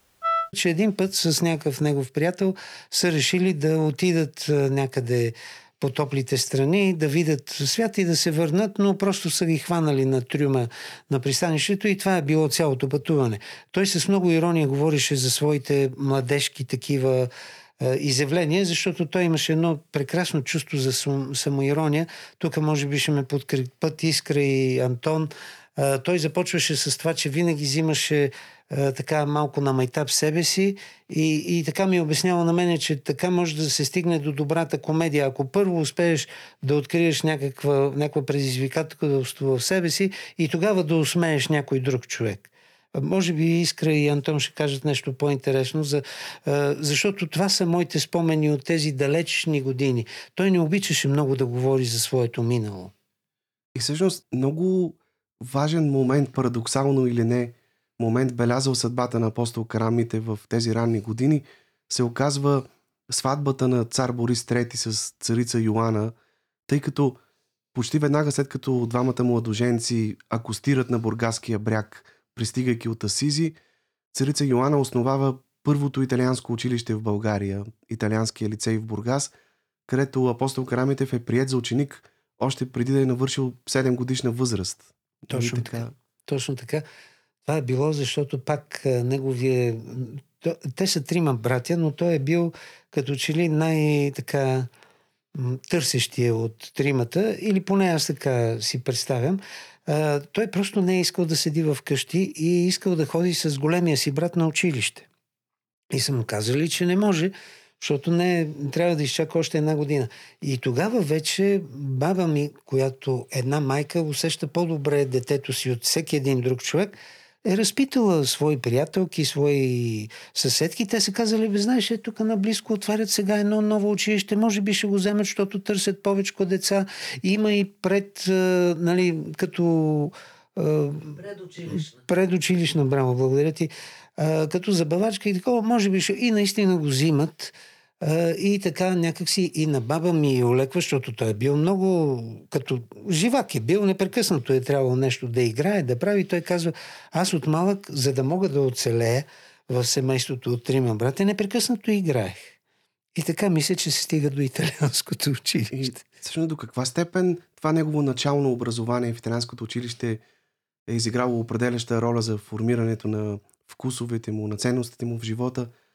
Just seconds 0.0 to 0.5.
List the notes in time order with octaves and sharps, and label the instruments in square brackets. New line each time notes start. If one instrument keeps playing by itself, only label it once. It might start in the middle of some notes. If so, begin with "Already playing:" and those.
[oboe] E5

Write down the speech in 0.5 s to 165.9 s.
че един път с някакъв негов приятел са решили да отидат някъде по топлите страни, да видят свята и да се върнат, но просто са ги хванали на трюма на пристанището и това е било цялото пътуване. Той с много ирония говореше за своите младежки такива изявления, защото той имаше едно прекрасно чувство за самоирония. Тук може би ще ме подкрепят Искра и Антон той започваше с това, че винаги взимаше така малко на майтап себе си и, и така ми обяснява на мене, че така може да се стигне до добрата комедия. Ако първо успееш да откриеш някаква, някаква предизвикателство в себе си и тогава да усмееш някой друг човек. Може би Искра и Антон ще кажат нещо по-интересно, за, защото това са моите спомени от тези далечни години. Той не обичаше много да говори за своето минало. И всъщност много важен момент, парадоксално или не, момент белязал съдбата на апостол Карамите в тези ранни години, се оказва сватбата на цар Борис III с царица Йоанна, тъй като почти веднага след като двамата младоженци акустират на Бургаския бряг, пристигайки от Асизи, царица Йоанна основава първото италианско училище в България, италианския лицей в Бургас, където апостол Карамитев е прият за ученик още преди да е навършил 7 годишна възраст. Точно така. така. Точно така. Това е било, защото пак неговия... Те са трима братя, но той е бил като че ли най-така търсещия от тримата, или поне аз така си представям. А, той просто не е искал да седи в къщи и е искал да ходи с големия си брат на училище. И са му казали, че не може, защото не трябва да изчака още една година. И тогава вече баба ми, която една майка усеща по-добре детето си от всеки един друг човек, е разпитала свои приятелки, свои съседки. Те са казали, бе, знаеш, е, тук наблизко отварят сега едно ново училище, може би ще го вземат, защото търсят повече деца. Има и пред, нали, като... Предучилищна. Предучилищна, браво, благодаря ти. Като забавачка и такова, може би ще... И наистина го взимат. И така някакси и на баба ми олеква, защото той е бил много като живак е бил, непрекъснато е трябвало нещо да играе, да прави. Той казва, аз от малък, за да мога да оцелея в семейството от трима брата, непрекъснато играех. И така мисля, че се стига до италианското училище. Всъщност до каква степен това негово начално образование в италианското училище е изиграло определяща роля за формирането на вкусовете му, на ценностите му в живота–